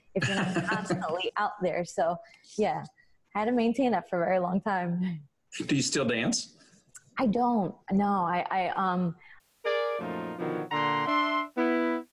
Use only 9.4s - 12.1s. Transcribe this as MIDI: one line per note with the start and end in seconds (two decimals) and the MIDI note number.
9.65 9.96 68
9.65 9.96 70
9.65 9.96 74
9.99 10.34 42
9.99 10.34 46
9.99 10.34 53
9.99 10.34 57
9.99 10.34 63
9.99 10.34 65
10.39 10.62 47
10.39 10.62 50
10.39 10.62 51
10.39 10.62 53
10.39 10.62 54
10.71 11.07 46
10.71 11.07 50
10.71 11.07 78
10.71 11.07 82
10.71 11.07 84
11.07 11.43 62
11.07 11.43 76
11.07 11.43 84
11.57 11.96 59
11.57 11.96 64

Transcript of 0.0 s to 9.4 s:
if you're not constantly out there. So yeah, I had to maintain that for a very long time. Do you still dance? I don't. No, I, I um